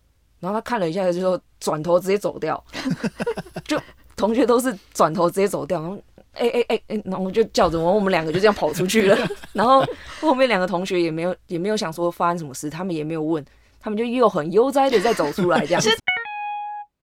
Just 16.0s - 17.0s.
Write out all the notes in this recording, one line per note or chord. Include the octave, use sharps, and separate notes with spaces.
F#5
A#4
G#5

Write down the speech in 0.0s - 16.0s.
然后他看了一下就说，转头直接走掉，就同学都是转头直接走掉，然后。哎哎哎哎，然后就叫着我，我们两个就这样跑出去了。然后后面两个同学也没有也没有想说发生什么事，他们也没有问，他们就又很悠哉的再走出来这样子 是。